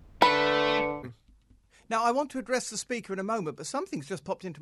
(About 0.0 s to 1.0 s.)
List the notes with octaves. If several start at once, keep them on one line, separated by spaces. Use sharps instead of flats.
D3 A3 B4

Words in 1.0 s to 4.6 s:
we? Now, I want to address the speaker in a moment, but something's just popped into